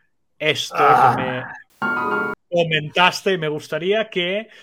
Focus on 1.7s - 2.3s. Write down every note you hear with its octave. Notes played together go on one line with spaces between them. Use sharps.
B2 C#6 F6
B5 D#6
G#3
C#6 F6